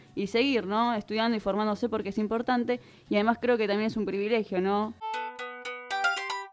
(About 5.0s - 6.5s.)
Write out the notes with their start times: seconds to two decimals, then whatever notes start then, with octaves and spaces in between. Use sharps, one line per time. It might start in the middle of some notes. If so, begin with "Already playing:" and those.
Already playing: A4
5.14 B3
5.39 B3
5.65 B3
5.90 G4 G5
6.04 F5
6.16 G4 C6
6.30 B5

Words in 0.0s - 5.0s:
y seguir, ¿no? Estudiando y formándose porque es importante y además creo que también es un privilegio, ¿no?